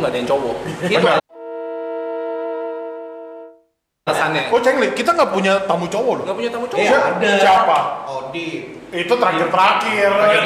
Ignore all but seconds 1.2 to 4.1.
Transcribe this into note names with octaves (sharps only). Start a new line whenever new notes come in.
E4 A#4